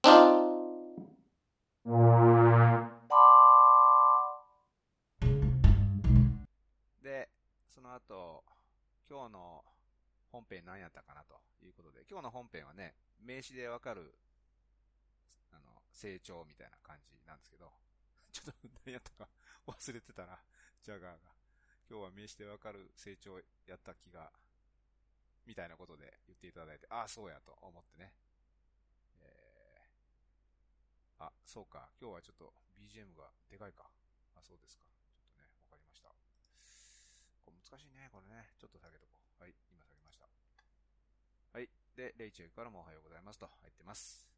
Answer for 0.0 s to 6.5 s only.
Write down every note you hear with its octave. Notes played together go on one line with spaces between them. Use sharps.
C4 D4 D#4 F4
A#2
D5 F#5 A5 B5 C6 D6
C#3 A#3
C2
G2
B1 G#3
D3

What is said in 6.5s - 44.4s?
で、その後、今日の本編何やったかなということで、今日の本編はね、名詞でわかる、あの、成長みたいな感じなんですけど、ちょっと何やったか忘れてたな、ジャガーが。今日は名詞でわかる成長やった気が、みたいなことで言っていただいて、ああ、そうやと思ってね。あ、そうか。今日はちょっと BGM がでかいか。あ、そうですか。ちょっとね、わかりました。これ難しいね、これね。ちょっと下げとこう。はい、今下げました。はい。で、レイチェルからもおはようございますと入ってます。